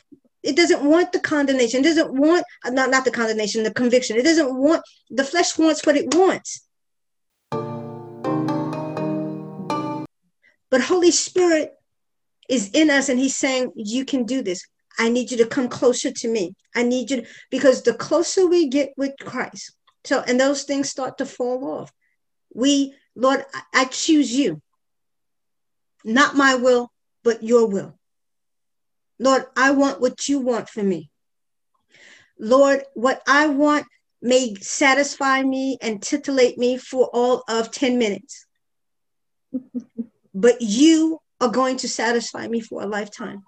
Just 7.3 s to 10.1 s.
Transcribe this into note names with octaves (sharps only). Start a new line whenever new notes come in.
A#2 D3 D4
C3 D#3 C4
D4
D#4
D#3 G3 D#4
F#3
C3 D#3 D4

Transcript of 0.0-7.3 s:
It doesn't want the condemnation. It doesn't want uh, not not the condemnation, the conviction. It doesn't want the flesh wants what it wants.